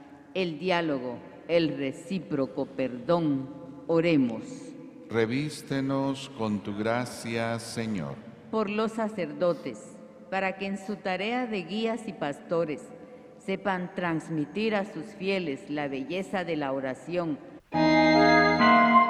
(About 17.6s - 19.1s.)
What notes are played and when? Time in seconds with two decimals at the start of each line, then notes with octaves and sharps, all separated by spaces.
17.74 E2 D#4 G#5 C7
18.14 G#4 F5
18.60 A#3 E5 F#5 C6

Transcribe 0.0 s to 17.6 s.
el diálogo, el recíproco perdón. Oremos. Revístenos con tu gracia, Señor. Por los sacerdotes, para que en su tarea de guías y pastores sepan transmitir a sus fieles la belleza de la oración,